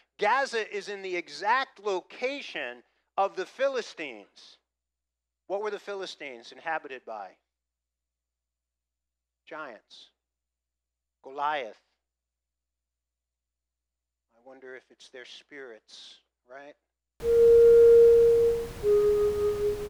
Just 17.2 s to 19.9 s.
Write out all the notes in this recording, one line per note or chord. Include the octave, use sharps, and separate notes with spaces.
A#4
G#4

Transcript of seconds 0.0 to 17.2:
Gaza is in the exact location of the Philistines. What were the Philistines inhabited by? Giants. Goliath. I wonder if it's their spirits, right?